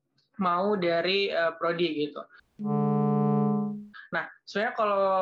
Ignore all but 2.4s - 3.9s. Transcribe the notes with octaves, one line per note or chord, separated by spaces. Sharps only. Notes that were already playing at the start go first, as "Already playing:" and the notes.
D3 G#3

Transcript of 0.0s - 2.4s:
mau dari uh, prodi gitu.